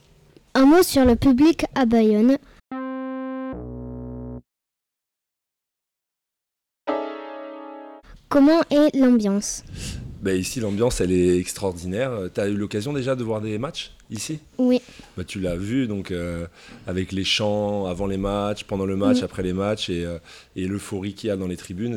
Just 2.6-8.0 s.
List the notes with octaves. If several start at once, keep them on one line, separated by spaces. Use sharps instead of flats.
C4
B1
C#4 D#4 G#4 A4 D5 E5